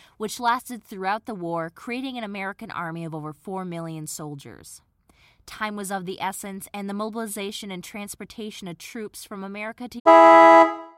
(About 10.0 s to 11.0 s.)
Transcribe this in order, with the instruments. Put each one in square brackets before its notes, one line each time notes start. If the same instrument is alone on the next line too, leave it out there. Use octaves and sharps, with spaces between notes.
[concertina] E4 G#4 E5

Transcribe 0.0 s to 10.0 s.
which lasted throughout the war, creating an American army of over 4 million soldiers. Time was of the essence, and the mobilization and transportation of troops from America to